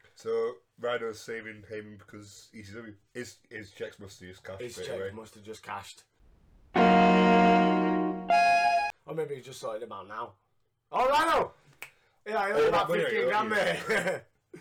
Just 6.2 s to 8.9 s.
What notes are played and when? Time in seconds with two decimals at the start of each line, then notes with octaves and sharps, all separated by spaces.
6.76 F#3 A#3 D#4 F4 F#4
8.30 F5 G#5